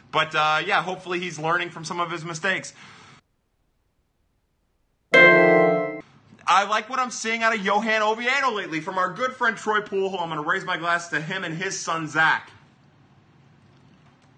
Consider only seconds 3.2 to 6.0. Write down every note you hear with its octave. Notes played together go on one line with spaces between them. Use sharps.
D3 D#3 F3 C5 E5 C7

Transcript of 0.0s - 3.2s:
But uh, yeah, hopefully he's learning from some of his mistakes.